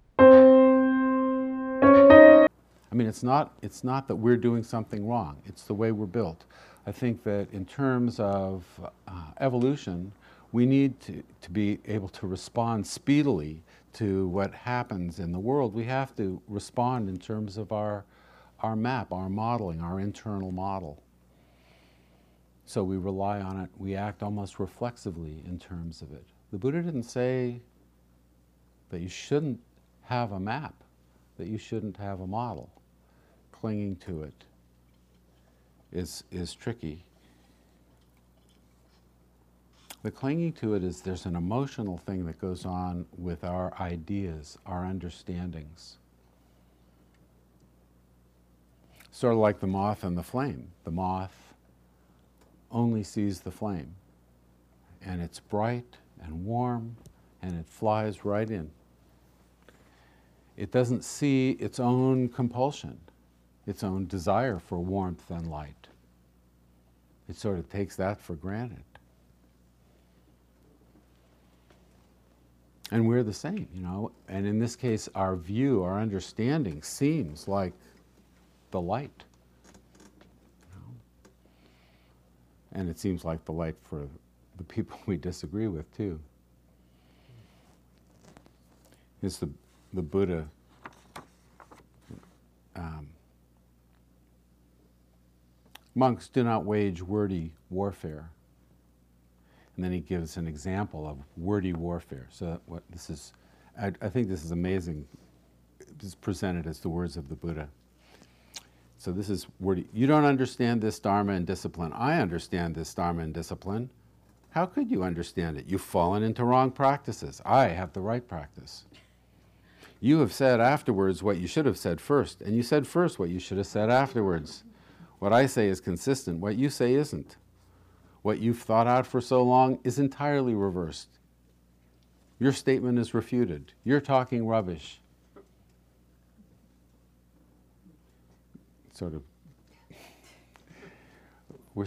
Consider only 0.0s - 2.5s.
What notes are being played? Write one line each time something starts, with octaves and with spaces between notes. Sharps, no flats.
C4 C5
C#4 C#5
D#4 D#5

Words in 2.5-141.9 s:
I mean, it's not, it's not that we're doing something wrong, it's the way we're built. I think that in terms of uh, evolution, we need to, to be able to respond speedily to what happens in the world. We have to respond in terms of our, our map, our modeling, our internal model. So we rely on it, we act almost reflexively in terms of it. The Buddha didn't say that you shouldn't have a map that you shouldn't have a model. Clinging to it is, is tricky. The clinging to it is there's an emotional thing that goes on with our ideas, our understandings. Sort of like the moth and the flame. The moth only sees the flame, and it's bright and warm, and it flies right in it doesn't see its own compulsion, its own desire for warmth and light. It sort of takes that for granted. And we're the same, you know. And in this case, our view, our understanding seems like the light. You know? And it seems like the light for the people we disagree with, too. It's the the Buddha um, monks do not wage wordy warfare. And then he gives an example of wordy warfare. So what this is, I, I think this is amazing. It's presented as the words of the Buddha. So this is wordy. You don't understand this dharma and discipline. I understand this dharma and discipline. How could you understand it? You've fallen into wrong practices. I have the right practice. You have said afterwards what you should have said first, and you said first what you should have said afterwards. What I say is consistent, what you say isn't. What you've thought out for so long is entirely reversed. Your statement is refuted. You're talking rubbish. Sort of, we're